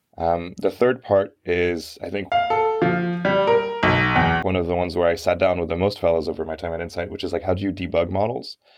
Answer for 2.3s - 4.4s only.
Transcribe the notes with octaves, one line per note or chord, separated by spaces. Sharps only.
F5
A4
F3
G3
A#4
B1
E2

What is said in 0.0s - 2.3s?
Um, the third part is, I think,